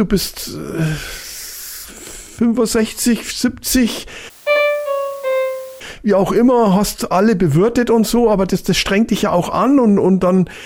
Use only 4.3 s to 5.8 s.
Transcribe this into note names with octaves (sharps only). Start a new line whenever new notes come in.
D5
C#5
C5